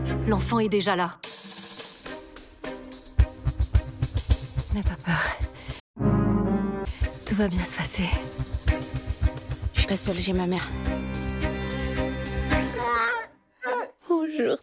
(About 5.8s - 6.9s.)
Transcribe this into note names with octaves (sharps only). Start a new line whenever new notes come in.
A1 C#3 F#3 G#3
D2 G3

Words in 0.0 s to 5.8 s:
L'enfant est déjà là. N'aie pas peur.